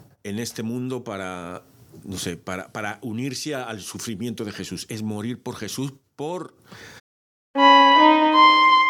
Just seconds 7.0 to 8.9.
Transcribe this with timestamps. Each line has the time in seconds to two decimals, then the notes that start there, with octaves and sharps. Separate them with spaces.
7.57 C#4 B5
7.99 D#4
8.35 C6